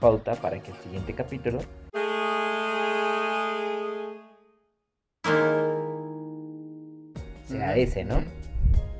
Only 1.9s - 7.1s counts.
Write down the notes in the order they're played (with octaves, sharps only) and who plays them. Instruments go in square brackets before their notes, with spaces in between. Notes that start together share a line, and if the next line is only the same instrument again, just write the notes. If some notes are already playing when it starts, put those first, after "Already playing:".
[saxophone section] G#3 A3 G#4
[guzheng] D#3 G#3 A#3 E4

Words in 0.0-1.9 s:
pauta para que el siguiente capítulo